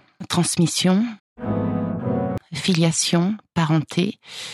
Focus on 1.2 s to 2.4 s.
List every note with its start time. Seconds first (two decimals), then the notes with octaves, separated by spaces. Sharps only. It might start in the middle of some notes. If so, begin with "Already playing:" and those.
1.40 G#1 F2 E3 G#3 A3 B3
1.99 F#2 A2 C3 F#3 B3